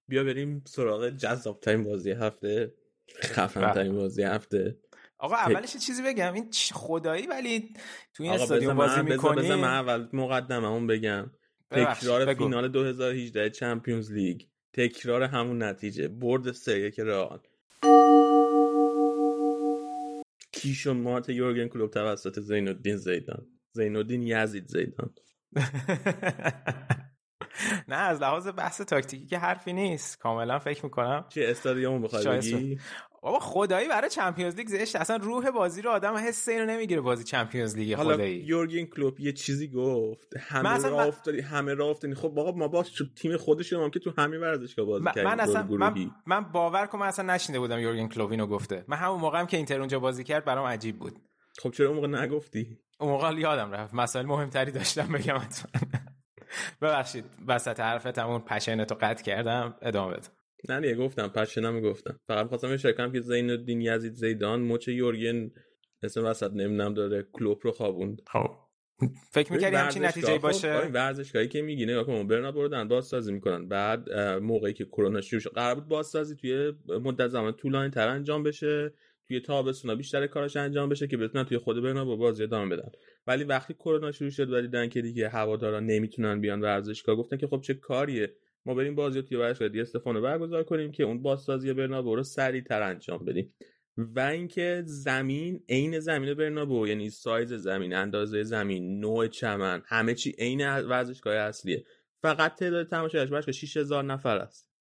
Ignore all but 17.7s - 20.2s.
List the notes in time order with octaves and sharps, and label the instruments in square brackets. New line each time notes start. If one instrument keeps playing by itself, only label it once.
[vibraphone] D4 A#4 F#5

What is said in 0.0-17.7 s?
بیا بریم سراغ جذاب ترین بازی هفته خفن ترین بازی هفته. آقا اولش چیزی بگم این خدایی ولی تو این استادیوم بازی می‌کنی؟ بذار من اول مقدمه اون بگم تکرار فینال 2018 چمپیونز لیگ. تکرار همون نتیجه. برد سه که رئال.